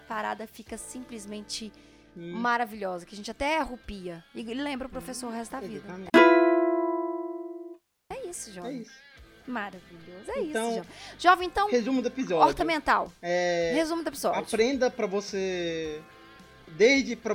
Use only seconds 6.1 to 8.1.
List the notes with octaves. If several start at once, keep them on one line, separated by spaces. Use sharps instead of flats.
E4 F4 B4